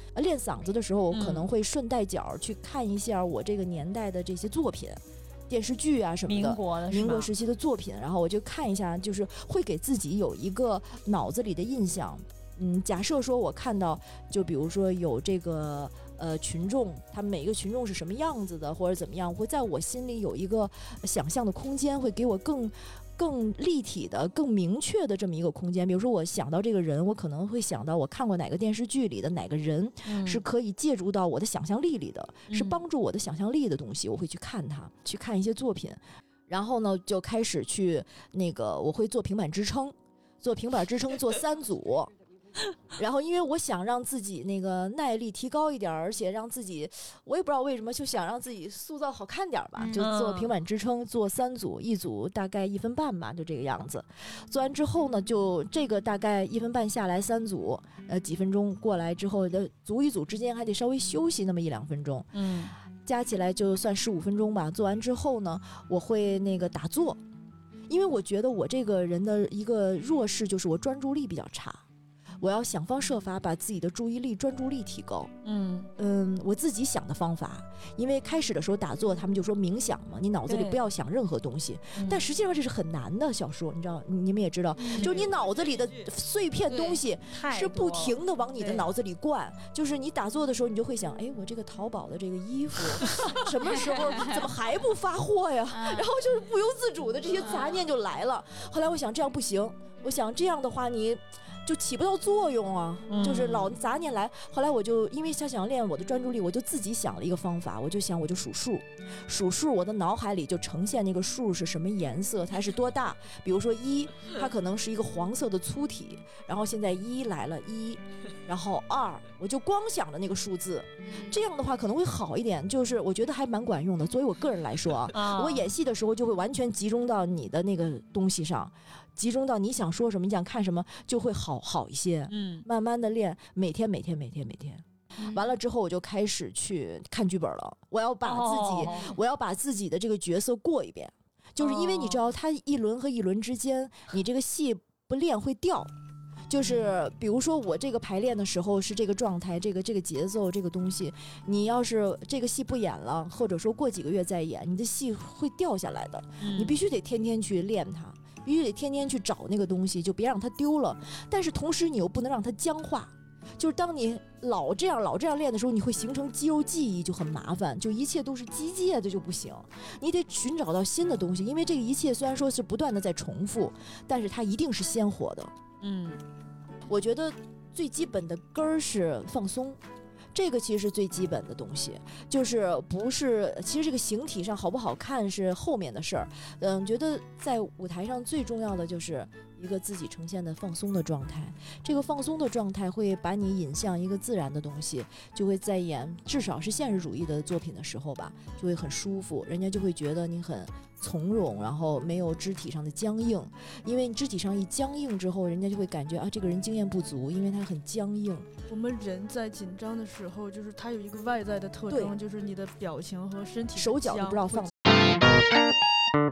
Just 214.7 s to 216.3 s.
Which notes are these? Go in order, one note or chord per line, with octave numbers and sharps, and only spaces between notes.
G2 C3 F3 A3 F4
G#1 B2 A#4 D#5
A#3 D4 F#5 A#5
G#5
D3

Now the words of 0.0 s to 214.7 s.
呃练嗓子的时候，我可能会顺带脚去看一下我这个年代的这些作品，电视剧啊什么的。民国的民国时期的作品，然后我就看一下，就是会给自己有一个脑子里的印象。嗯，假设说我看到，就比如说有这个呃群众，他们每个群众是什么样子的，或者怎么样，会在我心里有一个想象的空间，会给我更。更立体的、更明确的这么一个空间，比如说我想到这个人，我可能会想到我看过哪个电视剧里的哪个人，嗯是可以借助到我的想象力里的，是嗯帮助我的想象力的东西，我会去看它，去看一些作品，然后呢，就开始去那个我会做平板支撑，做平板支撑做三组。然后，因为我想让自己那个耐力提高一点，而且让自己，我也不知道为什么，就想让自己塑造好看点吧，嗯就做平板支撑，做三组，一组大概一分半吧，就这个样子。做完之后呢，就这个大概一分半下来三组，呃，几分钟过来之后的组与组之间还得稍微休息那么一两分钟，嗯加起来就算十五分钟吧。做完之后呢，我会那个打坐，因为我觉得我这个人的一个弱势就是我专注力比较差。我要想方设法把自己的注意力、专注力提高。嗯嗯，我自己想的方法，因为开始的时候打坐，他们就说冥想嘛，你脑子里不要想任何东西。嗯但实际上这是很难的，小说，你知道，你们也知道，就是你脑子里的碎片东西是不停的往你的脑子里灌。就是你打坐的时候，你就会想，哎，我这个淘宝的这个衣服什么时候 怎么还不发货呀？啊然后就是不由自主的这些杂念就来了。后来我想这样不行，我想这样的话你。就起不到作用啊，嗯就是老杂念来。后来我就因为想想练我的专注力，我就自己想了一个方法，我就想我就数数，数数，我的脑海里就呈现那个数是什么颜色，它是多大。比如说一，它可能是一个黄色的粗体，然后现在一来了，一，然后二，我就光想着那个数字，这样的话可能会好一点，就是我觉得还蛮管用的。作为我个人来说啊，啊我演戏的时候就会完全集中到你的那个东西上，集中到你想说什么、你想看什么，就会好好一些。嗯。慢慢的练，每天每天每天每天，完了之后我就开始去看剧本了。我要把自己，哦。我要把自己的这个角色过一遍，就是因为你知道，他一轮和一轮之间，你这个戏不练会掉。就是比如说我这个排练的时候是这个状态，这个这个节奏，这个东西，你要是这个戏不演了，或者说过几个月再演，你的戏会掉下来的。嗯。你必须得天天去练它，必须得天天去找那个东西，就别让它丢了。但是同时你又不能让它僵化，就是当你老这样老这样练的时候，你会形成肌肉记忆，就很麻烦，就一切都是机械的就不行。你得寻找到新的东西，因为这个一切虽然说是不断的在重复，但是它一定是鲜活的。嗯我觉得最基本的根儿是放松。这个其实是最基本的东西，就是不是，其实这个形体上好不好看是后面的事儿。嗯，觉得在舞台上最重要的就是一个自己呈现的放松的状态。这个放松的状态会把你引向一个自然的东西，就会在演至少是现实主义的作品的时候吧，就会很舒服，人家就会觉得你很从容，然后没有肢体上的僵硬。因为你肢体上一僵硬之后，人家就会感觉啊，这个人经验不足，因为他很僵硬。我们人在紧张的时候，就是他有一个外在的特征，就是你的表情和身体手脚都不知道放哪。